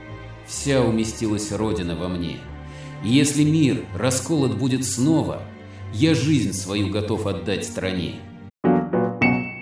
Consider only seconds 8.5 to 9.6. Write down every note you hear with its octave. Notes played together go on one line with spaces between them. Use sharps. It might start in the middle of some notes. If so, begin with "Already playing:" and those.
E2 D3 F#3 A#3
A#2 F#3 B3
C#2 B2 F#3 C#7 E7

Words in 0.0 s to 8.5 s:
Вся уместилась Родина во мне. И если мир расколот будет снова, я жизнь свою готов отдать стране,